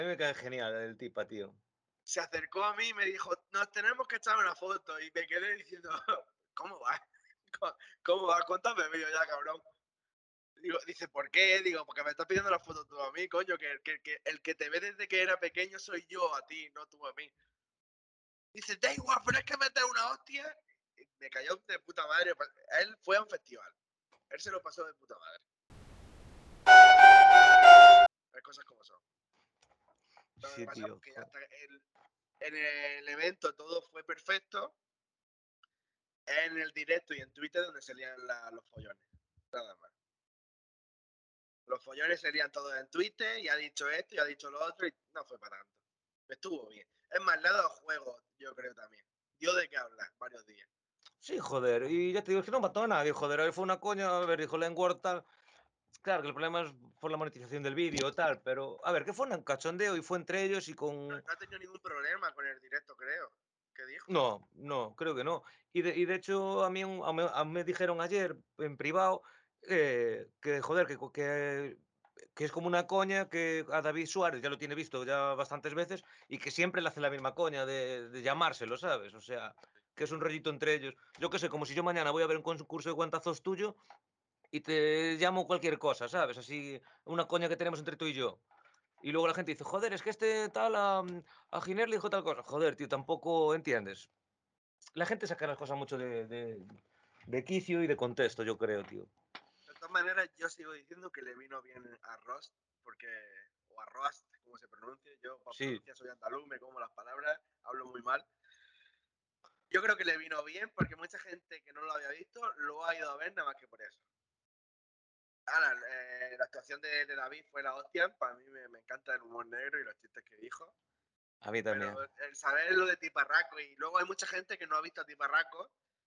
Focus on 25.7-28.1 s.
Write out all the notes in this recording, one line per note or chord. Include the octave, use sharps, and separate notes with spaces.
F#5
G5
F#5
F5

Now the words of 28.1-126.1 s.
Las cosas como son. Sí, pasa tío. es que hasta el- en el evento todo fue perfecto. En el directo y en Twitter donde salían la- los follones. Nada más. Los follones serían todos en Twitter y ha dicho esto y ha dicho lo otro y no fue para tanto. Estuvo bien. Es más, le ha dado juego, yo creo también. Dio de qué hablar varios días. Sí, joder. Y ya te digo, es que no mató a nadie, joder. Ahí fue una coña, a ver, dijo Lengward tal. Claro que el problema es por la monetización del vídeo tal, pero a ver, que fue un cachondeo y fue entre ellos y No, con... no ha tenido ningún problema con el directo, creo. ¿Qué dijo? No, no, creo que no. Y de, y de hecho a mí, a mí- a mí me dijeron ayer en privado eh, que, joder, que, que, que es como una coña que a David Suárez ya lo tiene visto ya bastantes veces y que siempre le hace la misma coña de, de llamárselo, ¿sabes? O sea, que es un rollito entre ellos. Yo qué sé, como si yo mañana voy a ver un concurso de guantazos tuyo y te llamo cualquier cosa, ¿sabes? Así, una coña que tenemos entre tú y yo. Y luego la gente dice, joder, es que este tal a, a Giner le dijo tal cosa. Joder, tío, tampoco entiendes. La gente saca las cosas mucho de, de, de quicio y de contexto, yo creo, tío. De todas maneras, yo sigo diciendo que le vino bien a Rost, porque, o a Roast, como se pronuncie. Yo, para Sí. soy andaluz, me como las palabras, hablo muy mal. Yo creo que le vino bien porque mucha gente que no lo había visto lo ha ido a ver nada más que por eso. Ahora, eh, la actuación de, de David fue la hostia. Para mí me, me encanta el humor negro y los chistes que dijo. A mí también. Pero el saber lo de Tiparraco, y luego hay mucha gente que no ha visto a Tiparraco.